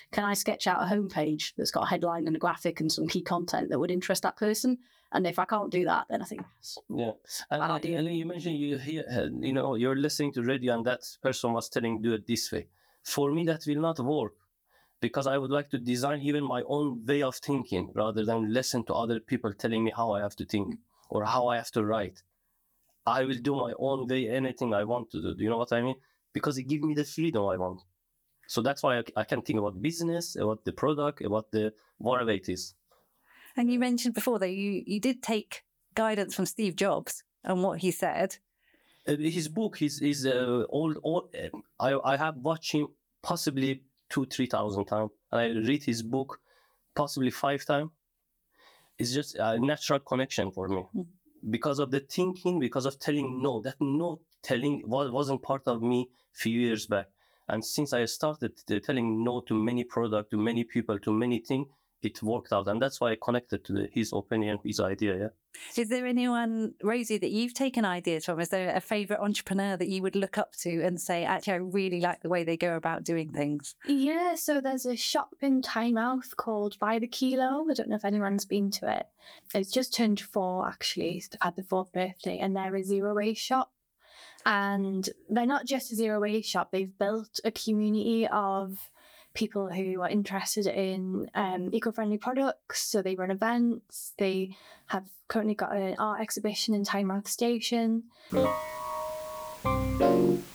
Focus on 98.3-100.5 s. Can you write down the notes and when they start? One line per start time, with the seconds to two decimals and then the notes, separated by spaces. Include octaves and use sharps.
98.32 F#2 D3 C4
98.44 D#5 A#5 B5 C#6
99.65 B1 G2 C4 C6 D6
100.00 C#3 F#3 A#3 C#4 D4 F4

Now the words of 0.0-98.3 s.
Can I sketch out a homepage that's got a headline and a graphic and some key content that would interest that person? And if I can't do that, then I think yeah. And, and, and you mentioned you hear, you know, you're listening to radio and that person was telling do it this way. For me, that will not work because I would like to design even my own way of thinking rather than listen to other people telling me how I have to think or how I have to write. I will do my own way, anything I want to do. Do you know what I mean? Because it gives me the freedom I want. So that's why I, I can think about business, about the product, about the whatever it is. And you mentioned before that you, you did take guidance from Steve Jobs and what he said. Uh, his book is is uh, all all. Uh, I I have watched him possibly two three thousand times, and I read his book possibly five times. It's just a natural connection for me. Mm because of the thinking, because of telling mm-hmm. no, that no telling wasn't part of me a few years back. And since I started telling no to many products, to many people, to many things, it worked out. And that's why I connected to the, his opinion, his idea. Yeah. Is there anyone, Rosie, that you've taken ideas from? Is there a favorite entrepreneur that you would look up to and say, actually, I really like the way they go about doing things? Yeah. So there's a shop in Tynemouth called By the Kilo. I don't know if anyone's been to it. It's just turned four, actually, at the fourth birthday, and they're a zero waste shop. And they're not just a zero waste shop, they've built a community of people who are interested in um, eco-friendly products. So they run events. They have currently got an art exhibition in Tynemouth Station.